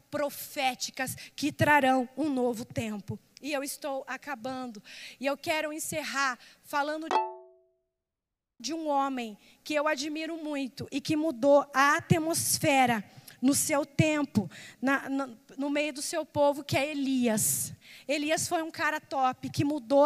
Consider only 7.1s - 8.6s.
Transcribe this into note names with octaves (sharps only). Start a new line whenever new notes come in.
F#4 E5 A5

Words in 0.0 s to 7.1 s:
proféticas que trarão um novo tempo. E eu estou acabando. E eu quero encerrar falando